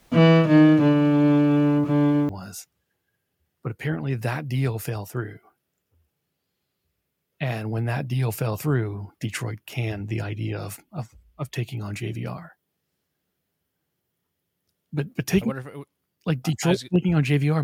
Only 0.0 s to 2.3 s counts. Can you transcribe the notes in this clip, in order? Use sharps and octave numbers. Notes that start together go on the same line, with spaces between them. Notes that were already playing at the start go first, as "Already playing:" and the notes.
E3
D#3
D3
D3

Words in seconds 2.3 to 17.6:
was. But apparently that deal fell through. And when that deal fell through, Detroit canned the idea of, of, of taking on JVR. But but taking it, like Detroit was- taking on JVR